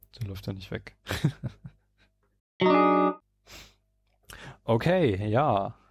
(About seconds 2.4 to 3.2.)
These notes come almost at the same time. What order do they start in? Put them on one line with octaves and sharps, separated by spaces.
F#3 D#4 D4 G#4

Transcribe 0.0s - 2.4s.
Der läuft ja nicht weg.